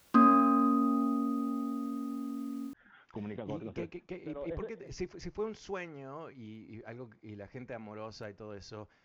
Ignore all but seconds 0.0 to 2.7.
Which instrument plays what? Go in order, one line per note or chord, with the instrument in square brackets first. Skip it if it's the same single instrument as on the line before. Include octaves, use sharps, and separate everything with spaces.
[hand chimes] A#3 C#4 D#6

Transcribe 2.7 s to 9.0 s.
comunican con ¿Y, ¿Y, por qué, si, si, fue un sueño y, algo y la gente amorosa y todo eso,